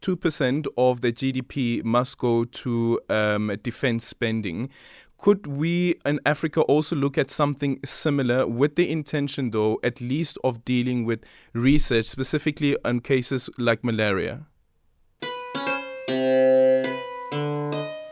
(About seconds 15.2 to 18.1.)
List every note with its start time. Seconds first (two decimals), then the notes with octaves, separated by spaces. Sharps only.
15.22 B4
15.55 C#4
15.67 C5
16.08 C3
16.84 B4
17.32 D3
17.72 D#5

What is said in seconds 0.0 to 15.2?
2% of their GDP must go to um, defense spending. Could we in Africa also look at something similar with the intention, though, at least of dealing with research, specifically on cases like malaria?